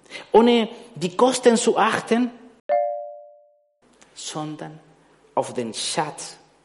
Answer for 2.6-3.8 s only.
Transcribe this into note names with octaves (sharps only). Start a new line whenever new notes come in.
D5 F5